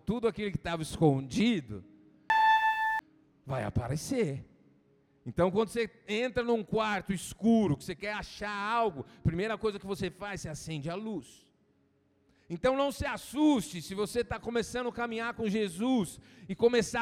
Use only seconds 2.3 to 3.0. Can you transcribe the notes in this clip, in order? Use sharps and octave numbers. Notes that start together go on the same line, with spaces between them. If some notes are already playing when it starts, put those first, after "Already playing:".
Already playing: A5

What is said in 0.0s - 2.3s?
tudo aquilo que estava escondido